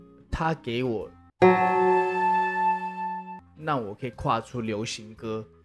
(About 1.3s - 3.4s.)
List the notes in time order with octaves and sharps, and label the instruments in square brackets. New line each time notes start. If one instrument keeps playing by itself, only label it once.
[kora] F#3 [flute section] A5